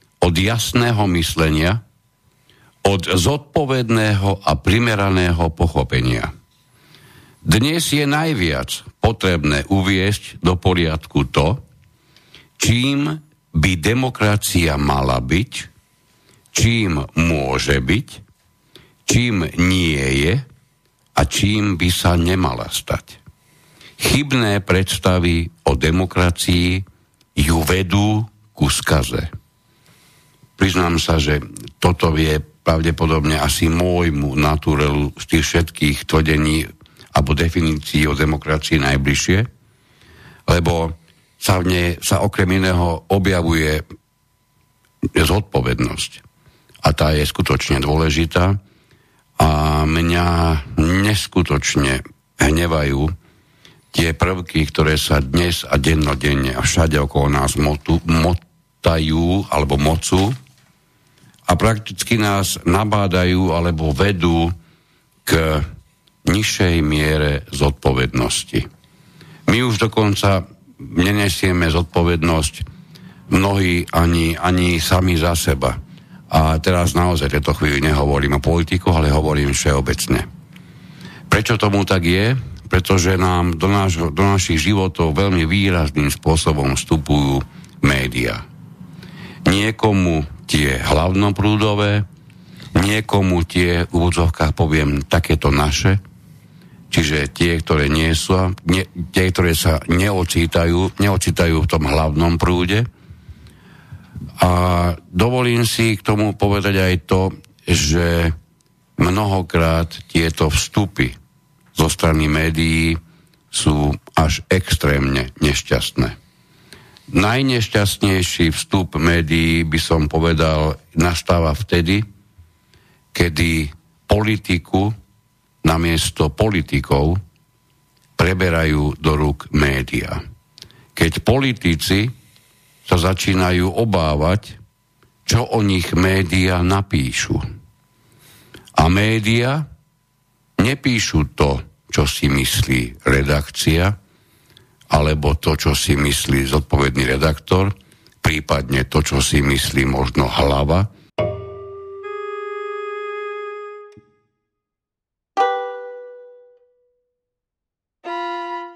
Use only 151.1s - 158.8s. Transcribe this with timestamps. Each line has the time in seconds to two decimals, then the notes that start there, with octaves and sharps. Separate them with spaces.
151.19 F2 G4
152.04 G#4
155.37 G4 B4
158.04 F4 B5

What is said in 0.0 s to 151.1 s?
od jasného myslenia, od zodpovedného a primeraného pochopenia. Dnes je najviac potrebné uviesť do poriadku to, čím by demokracia mala byť, čím môže byť, čím nie je a čím by sa nemala stať. Chybné predstavy o demokracii ju vedú ku skaze. Priznám sa, že toto je pravdepodobne asi môjmu naturelu z tých všetkých tvrdení alebo definícií o demokracii najbližšie, lebo sa v nej sa okrem iného objavuje zodpovednosť. A tá je skutočne dôležitá a mňa neskutočne hnevajú tie prvky, ktoré sa dnes a dennodenne a všade okolo nás motu, motajú alebo mocú a prakticky nás nabádajú alebo vedú k nižšej miere zodpovednosti. My už dokonca nenesieme zodpovednosť mnohí ani, ani sami za seba. A teraz naozaj v chvíli nehovorím o politikoch, ale hovorím všeobecne. Prečo tomu tak je? Pretože nám do, náš, do našich životov veľmi výrazným spôsobom vstupujú médiá. Niekomu tie hlavnoprúdové, niekomu tie v úvodzovkách poviem takéto naše, Čiže tie, ktoré nie sú, nie, tie, ktoré sa neocítajú, neocítajú v tom hlavnom prúde. A dovolím si k tomu povedať aj to, že mnohokrát tieto vstupy zo strany médií sú až extrémne nešťastné. Najnešťastnejší vstup médií by som povedal nastáva vtedy, kedy politiku namiesto politikov preberajú do rúk média. Keď politici sa začínajú obávať, čo o nich média napíšu. A média nepíšu to, čo si myslí redakcia, alebo to, čo si myslí zodpovedný redaktor, prípadne to, čo si myslí možno hlava